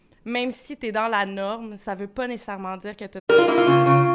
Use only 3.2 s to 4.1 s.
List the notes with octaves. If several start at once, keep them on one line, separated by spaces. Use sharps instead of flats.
G3 A#4
F4
A#3 E4
F4
C#3
C#3